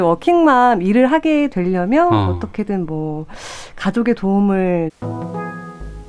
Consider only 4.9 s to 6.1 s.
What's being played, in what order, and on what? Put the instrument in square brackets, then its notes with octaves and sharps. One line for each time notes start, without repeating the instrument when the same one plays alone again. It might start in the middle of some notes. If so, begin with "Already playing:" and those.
[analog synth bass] A2 [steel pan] E3 B3
[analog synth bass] F3
[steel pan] G#4
[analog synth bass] G#1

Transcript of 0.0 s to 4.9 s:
워킹맘 일을 하게 되려면 어. 어. 떻게든뭐 가족의 도움을